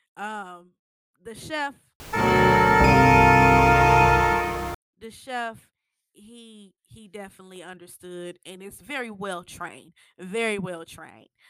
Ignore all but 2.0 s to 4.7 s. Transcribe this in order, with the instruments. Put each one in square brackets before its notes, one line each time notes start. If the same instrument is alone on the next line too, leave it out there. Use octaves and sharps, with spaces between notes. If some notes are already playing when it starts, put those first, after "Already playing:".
[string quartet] D2 B2 F#3 [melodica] A4 A#4 A5
[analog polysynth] C2 D#7 [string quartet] G2 D#3 F4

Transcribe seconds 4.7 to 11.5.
the chef he he definitely understood and is very well trained very well trained.